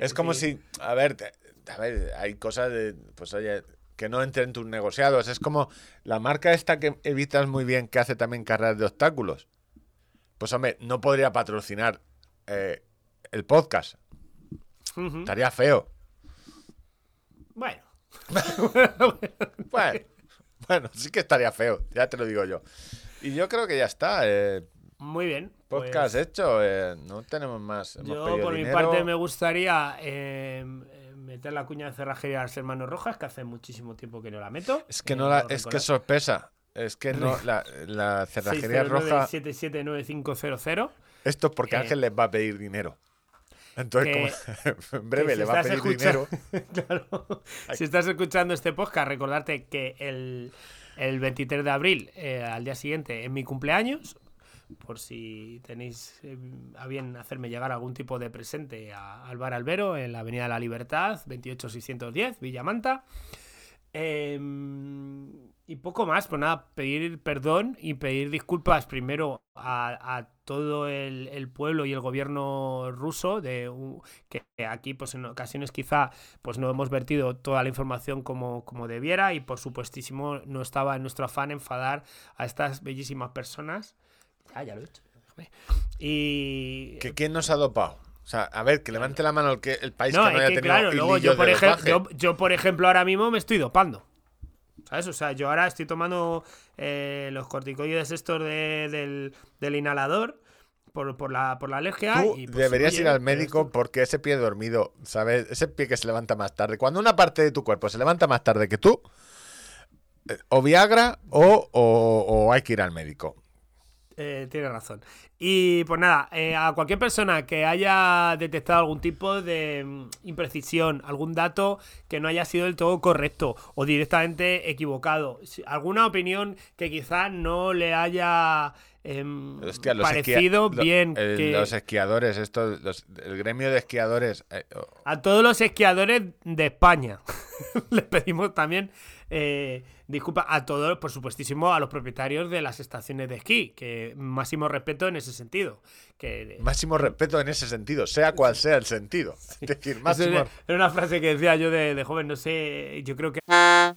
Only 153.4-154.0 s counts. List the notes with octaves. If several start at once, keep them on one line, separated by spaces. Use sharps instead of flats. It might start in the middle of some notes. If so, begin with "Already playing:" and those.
F3